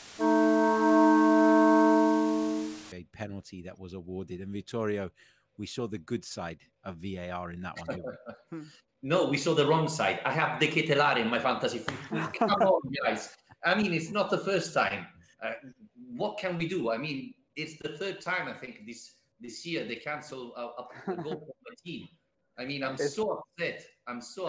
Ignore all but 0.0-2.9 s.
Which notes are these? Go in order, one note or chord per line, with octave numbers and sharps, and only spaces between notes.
A3 D#4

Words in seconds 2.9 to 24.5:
a penalty that was awarded. And Vittorio, we saw the good side of VAR in that one. no, we saw the wrong side. I have De Ketelaere in my fantasy football. Come on, guys. I mean, it's not the first time. Uh, what can we do? I mean, it's the third time I think this this year they cancel a, a goal from the team. I mean, I'm it's, so upset. I'm so